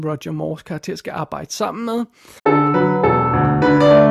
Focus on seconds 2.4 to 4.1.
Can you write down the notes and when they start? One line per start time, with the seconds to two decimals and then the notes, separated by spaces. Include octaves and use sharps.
2.45 D3 A4
2.74 F#3 B4
3.03 E1 A4
3.33 D2
3.62 D3 B4
3.80 D5
3.90 A3